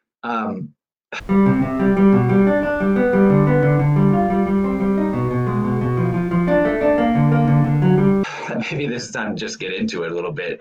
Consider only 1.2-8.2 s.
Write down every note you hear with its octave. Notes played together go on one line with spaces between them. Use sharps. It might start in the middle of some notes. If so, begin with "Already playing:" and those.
G3
C3
C3
G3
G3
B2
G3
D4
D4
G3
B3
G3
D3
B3
D3
D3
G3
F4
G3
G3
C4
G3
D#4
B2
B2
G#3
B2
B2
F3
F3
F3
D4
A3
D4
A#3
D3
A#3
D3
D3
F#3
G3